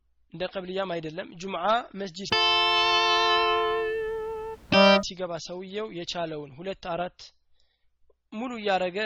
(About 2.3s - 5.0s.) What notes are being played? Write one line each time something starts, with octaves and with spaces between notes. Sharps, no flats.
F4 A4
G3 G4 D#5